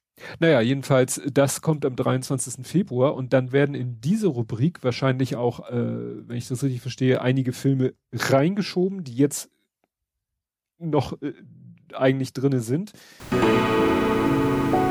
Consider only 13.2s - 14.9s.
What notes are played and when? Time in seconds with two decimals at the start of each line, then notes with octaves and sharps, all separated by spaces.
13.32 F#2 B2
13.42 A2
13.53 B2
13.79 F#2
14.26 C#3
14.73 F#4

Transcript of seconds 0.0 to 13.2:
Naja, jedenfalls, das kommt am 23. Februar und dann werden in diese Rubrik wahrscheinlich auch, äh, wenn ich das richtig verstehe, einige Filme reingeschoben, die jetzt noch äh, eigentlich drinne sind,